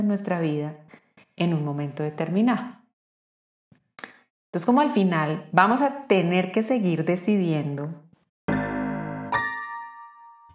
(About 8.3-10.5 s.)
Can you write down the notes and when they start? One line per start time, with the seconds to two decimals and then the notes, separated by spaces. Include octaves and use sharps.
8.48 G#1 A6
9.32 A#5 D6 A6 A#6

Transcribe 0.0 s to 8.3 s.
en nuestra vida en un momento determinado. Entonces, como al final vamos a tener que seguir decidiendo